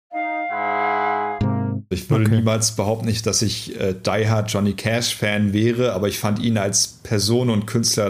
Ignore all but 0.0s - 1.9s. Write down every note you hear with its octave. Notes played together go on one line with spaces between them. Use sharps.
D#4 F5
G#2 E4 F4 G#4 F#5
G#2 C3 A#3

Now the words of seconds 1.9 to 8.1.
ich würde okay. niemals behaupten, nicht, dass ich äh, Die Hard Johnny Cash Fan wäre, aber ich fand ihn als Person und Künstler